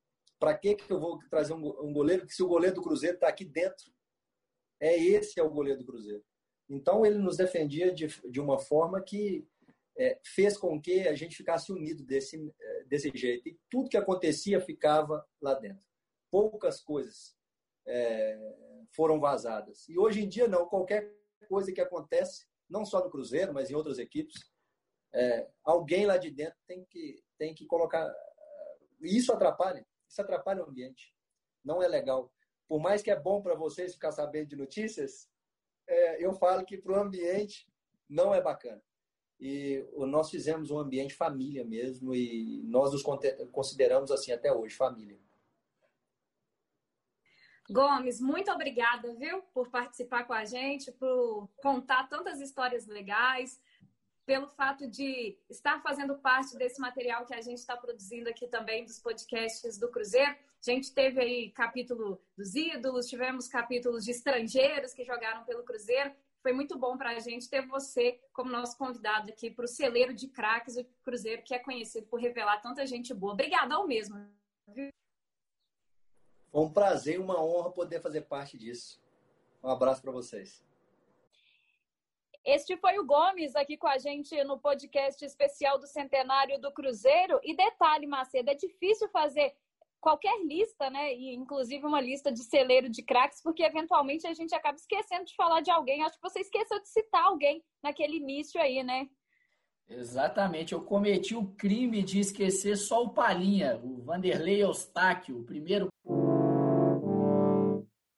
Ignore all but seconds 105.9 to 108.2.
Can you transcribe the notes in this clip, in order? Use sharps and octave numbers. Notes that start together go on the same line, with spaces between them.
C#3 E3 F#3 A3 E4 F4
A2 D3 G3